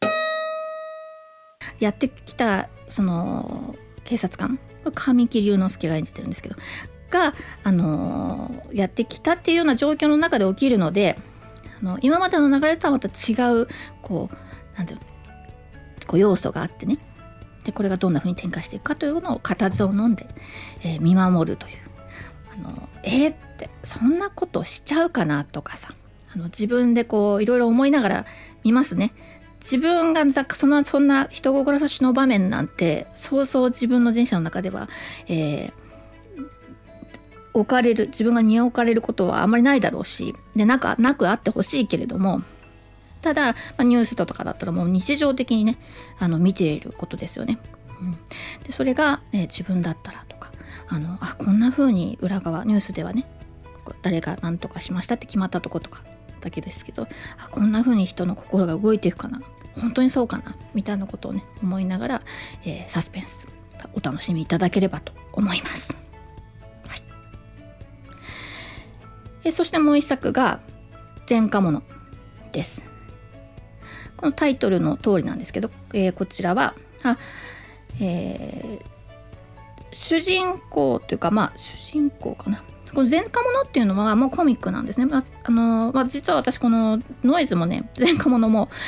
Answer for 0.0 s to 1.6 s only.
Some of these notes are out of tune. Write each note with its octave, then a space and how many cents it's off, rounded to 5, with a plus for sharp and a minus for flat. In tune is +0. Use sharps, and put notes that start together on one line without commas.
D#5 +30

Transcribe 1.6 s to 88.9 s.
やってきたその警察官神木隆之介が演じてるんですけどが、あのー、やってきたっていうような状況の中で起きるのであの今までの流れとはまた違うこうなんていうこう要素があってねでこれがどんな風に展開していくかというのを固唾を飲んで、えー、見守るというあのえー、ってそんなことしちゃうかなとかさあの自分でこういろいろ思いながら見ますね。自分がそのそんな人殺しの場面なんてそうそう自分の人生の中では、えー、置かれる自分が身を置かれることはあまりないだろうしでなくなくあってほしいけれどもただ、まあ、ニュースとかだったらもう日常的にねあの見ていることですよね。うん、でそれが、ね、自分だったらとかあのあこんな風に裏側ニュースではね誰が何とかしましたって決まったとことかだけですけどあこんな風に人の心が動いていくかな本当にそうかなみたいなことをね思いながら、えー、サスペンスお楽しみいただければと思います。はい、えそしてもう一作が「前科者」です。このタイトルの通りなんですけど、えー、こちらはあ、えー、主人公というかまあ主人公かなこの前科者っていうのはもうコミックなんですね。まあ、あのまあ、実は私このノイズもね前科者も